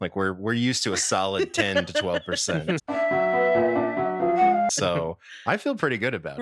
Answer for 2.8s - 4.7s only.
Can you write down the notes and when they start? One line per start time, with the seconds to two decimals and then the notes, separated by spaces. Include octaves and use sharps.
2.88 D4 E5
3.11 F#3
3.33 B3
3.55 A#2
3.75 D4
3.97 F#3
4.20 F3 F5
4.35 F#5
4.41 G#3
4.52 F5